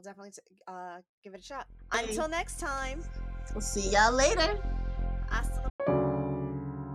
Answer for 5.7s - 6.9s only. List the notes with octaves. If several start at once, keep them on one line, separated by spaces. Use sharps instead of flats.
C#5
D2 C#3 F#3 D5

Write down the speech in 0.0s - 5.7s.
definitely uh, give it a shot. Until next time, we'll see y'all later. Hasta la